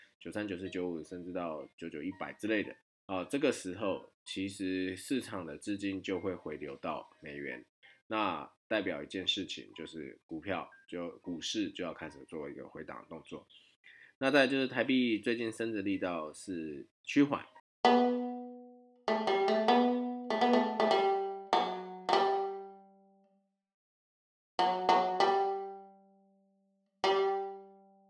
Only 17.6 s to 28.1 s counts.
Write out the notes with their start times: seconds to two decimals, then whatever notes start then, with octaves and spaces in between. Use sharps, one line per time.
17.85 B3
19.08 A3
19.27 G3
19.48 A3
19.68 B3
20.30 A3
20.41 B3
20.53 A3
20.80 A3
20.91 G3
21.53 F#3
22.09 F#3
22.13 G3
24.59 F#3
24.89 F#3
25.20 G3
27.04 G3